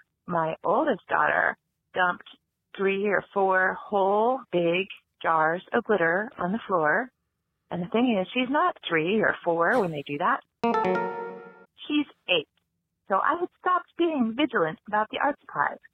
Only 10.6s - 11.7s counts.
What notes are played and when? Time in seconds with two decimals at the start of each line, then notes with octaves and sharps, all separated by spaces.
10.64 A#3
10.74 A4
10.85 F#3
10.95 A#4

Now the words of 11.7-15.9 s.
She's eight. So I had stopped being vigilant about the art supplies.